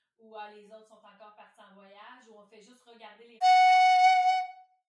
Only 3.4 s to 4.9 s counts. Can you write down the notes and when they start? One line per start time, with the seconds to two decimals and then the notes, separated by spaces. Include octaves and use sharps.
3.42 F#5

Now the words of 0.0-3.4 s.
ou ah, les autres sont encore partis en voyage, ou on fait juste regarder les